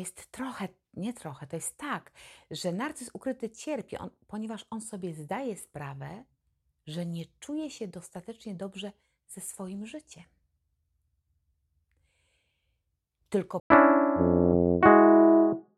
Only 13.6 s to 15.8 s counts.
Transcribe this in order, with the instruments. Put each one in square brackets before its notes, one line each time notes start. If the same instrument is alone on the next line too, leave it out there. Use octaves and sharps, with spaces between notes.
[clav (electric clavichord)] C#4 D4 E4
[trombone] F2
[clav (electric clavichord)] G#3 F#4 [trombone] E4